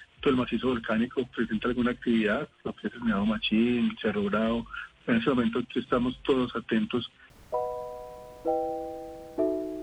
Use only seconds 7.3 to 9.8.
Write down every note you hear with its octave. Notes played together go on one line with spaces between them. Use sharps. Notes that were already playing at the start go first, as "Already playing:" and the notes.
B4 D#5 F#5 B5
E4 B4 D#5 G5
D#4 F#4 A4 E5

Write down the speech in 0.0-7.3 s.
todo el macizo volcánico presenta alguna actividad, lo que es el Nevado Machín, Cerro Bravo, en ese momento estamos todos atentos